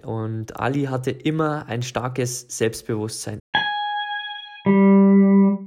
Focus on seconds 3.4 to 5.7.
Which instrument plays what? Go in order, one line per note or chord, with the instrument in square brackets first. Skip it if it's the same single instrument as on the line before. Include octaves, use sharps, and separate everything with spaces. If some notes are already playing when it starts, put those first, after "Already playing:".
[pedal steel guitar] G#5
G3